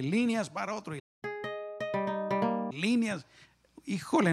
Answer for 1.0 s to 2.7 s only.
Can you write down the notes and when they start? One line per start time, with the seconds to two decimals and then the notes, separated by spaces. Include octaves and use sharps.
1.24 G#4
1.44 D#5
1.80 D#5
1.94 G3
2.07 D#4
2.31 G3
2.42 A#3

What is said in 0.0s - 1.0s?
y líneas para otro, y